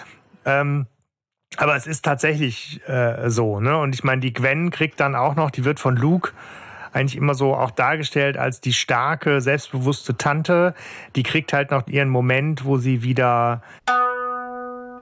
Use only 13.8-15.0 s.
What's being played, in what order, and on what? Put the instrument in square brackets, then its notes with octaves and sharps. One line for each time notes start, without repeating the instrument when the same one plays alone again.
[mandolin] B3